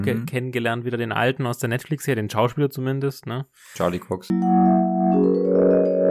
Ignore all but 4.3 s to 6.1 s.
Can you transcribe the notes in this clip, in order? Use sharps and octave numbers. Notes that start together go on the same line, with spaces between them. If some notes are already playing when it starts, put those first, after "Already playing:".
Already playing: F#3 A#3 E4
F#5
E5
F#3 C#4 F#4 G#4
A#4
B4
C#5
D#5
D#5
C#5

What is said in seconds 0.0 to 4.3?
ke kennengelernt, wieder den alten aus der Netflix-Serie, den Schauspieler zumindest, ne? Charlie Cox.